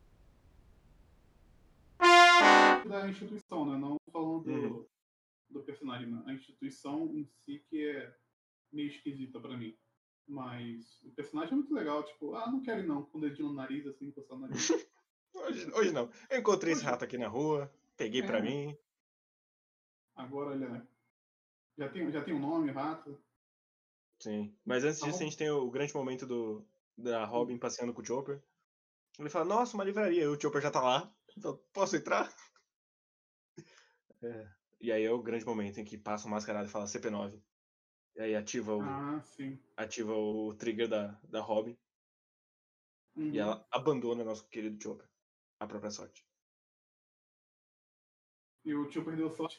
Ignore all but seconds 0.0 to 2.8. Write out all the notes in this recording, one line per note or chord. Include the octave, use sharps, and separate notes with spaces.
F4
G#3 B3 C4 D4 F#4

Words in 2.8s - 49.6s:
da instituição, né? Não falando do, uhum. do personagem, né? A instituição em si que é meio esquisita para mim. Mas o personagem é muito legal, tipo, ah, não quero ir não, com o dedinho no nariz, assim, encostar no nariz. hoje, hoje não. Eu encontrei hoje... esse rato aqui na rua, peguei é. para mim. Agora ele é... já tem, já tem um nome, rato. Sim, mas antes tá disso a gente tem o grande momento do, da Robin passeando com o Chopper. Ele fala, nossa, uma livraria, e o Chopper já tá lá. Então, posso entrar? É. E aí é o grande momento em que passa o mascarado e fala CP9. E aí ativa o, ah, ativa o trigger da, da Robin. Uhum. E ela abandona nosso querido Chopper. A própria sorte. E o Chopper deu sorte